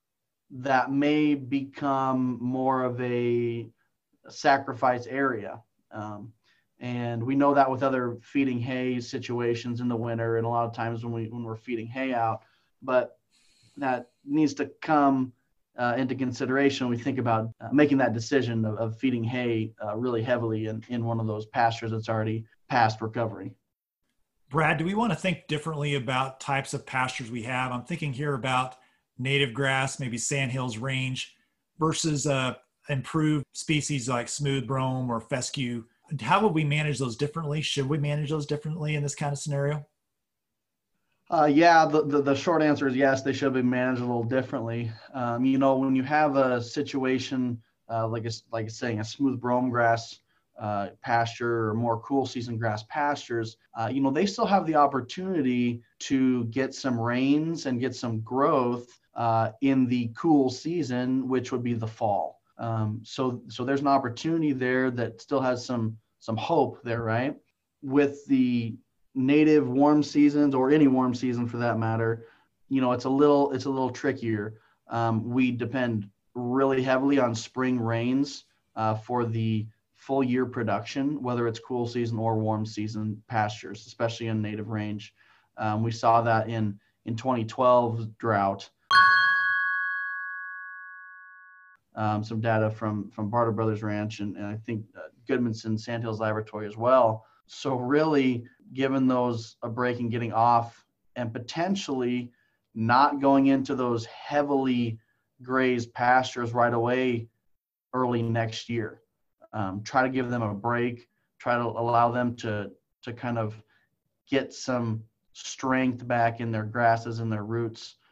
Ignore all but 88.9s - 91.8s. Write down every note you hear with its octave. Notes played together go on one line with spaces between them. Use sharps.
C#6 F#6 G#6